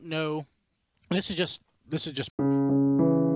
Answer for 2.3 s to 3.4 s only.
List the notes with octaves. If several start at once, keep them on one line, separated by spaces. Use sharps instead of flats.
C#3
C#3
E3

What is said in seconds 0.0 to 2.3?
know. This is just this is just